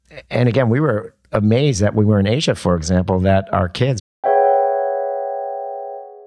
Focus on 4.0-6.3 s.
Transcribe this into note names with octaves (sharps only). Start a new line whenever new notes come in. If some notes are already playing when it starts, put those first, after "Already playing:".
G#4 B4 C#5 E5 F#5 G5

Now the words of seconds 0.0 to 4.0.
and again we were amazed that we were in asia for example that our kids